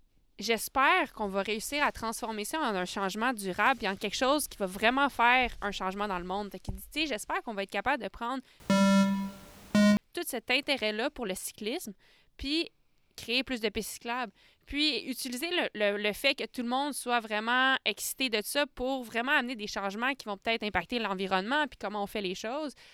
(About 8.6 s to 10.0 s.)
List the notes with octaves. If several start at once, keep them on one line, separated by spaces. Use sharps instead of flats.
G3
G#3